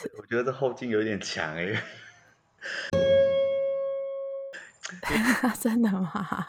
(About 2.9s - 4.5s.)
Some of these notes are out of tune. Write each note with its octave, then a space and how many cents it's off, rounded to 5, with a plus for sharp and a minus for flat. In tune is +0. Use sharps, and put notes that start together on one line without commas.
C#5 -25